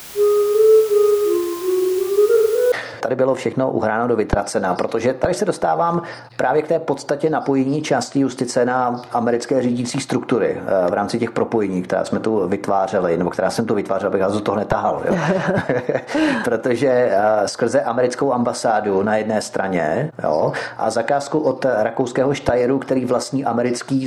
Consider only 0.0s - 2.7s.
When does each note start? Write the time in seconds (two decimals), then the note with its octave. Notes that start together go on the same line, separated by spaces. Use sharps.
0.15 G#4
0.53 A4
0.89 G#4
1.24 F4
1.61 F#4
1.97 G4
2.16 G#4
2.28 A#4
2.34 A4
2.52 B4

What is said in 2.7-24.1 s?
tady bylo všechno uhráno do vytracená, protože tady se dostávám právě k té podstatě napojení části justice na americké řídící struktury v rámci těch propojení, která jsme tu vytvářeli, nebo která jsem tu vytvářel, abych z toho netahal. Jo? protože skrze americkou ambasádu na jedné straně jo, a zakázku od rakouského Štajeru, který vlastní americký